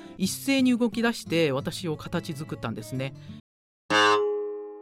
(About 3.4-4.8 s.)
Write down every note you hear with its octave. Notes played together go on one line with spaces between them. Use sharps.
G#2